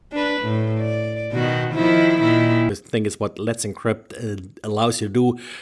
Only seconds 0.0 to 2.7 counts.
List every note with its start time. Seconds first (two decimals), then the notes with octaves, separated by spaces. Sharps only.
0.12 D4 B4
0.42 A2
0.79 D5
1.32 B2 D#3 F#4
1.74 D#3 F3 E4
2.21 A#2 D#3 E4